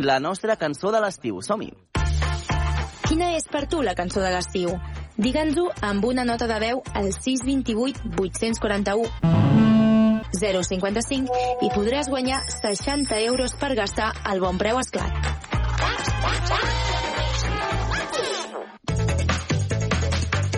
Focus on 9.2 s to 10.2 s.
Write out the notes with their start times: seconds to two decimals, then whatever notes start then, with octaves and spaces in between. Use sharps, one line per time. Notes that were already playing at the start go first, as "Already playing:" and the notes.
9.24 E3
9.33 G#2
9.43 C#3
9.53 A3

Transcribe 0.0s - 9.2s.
la nostra cançó de l'estiu. Som-hi! Quina és per tu la cançó de l'estiu? Digue'ns-ho amb una nota de veu al 628 841